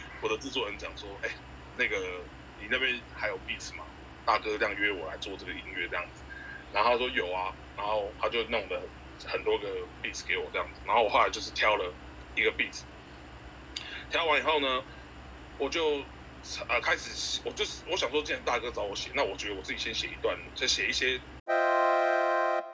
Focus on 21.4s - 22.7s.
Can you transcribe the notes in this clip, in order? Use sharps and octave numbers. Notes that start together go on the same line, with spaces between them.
F4 C5 D#5 E5 G5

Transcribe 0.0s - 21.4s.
我的制作人讲说，哎，那个 你那边还有 beats 吗？大哥这样约我来做这个音乐这样子，然后他说有啊，然后他就弄了很多个 beats 给我这样子，然后我后来就是挑了 一个 beats，挑完以后呢，我就呃开始，我就是我想说，既然大哥找我写，那我觉得我自己先写一段，再写一些。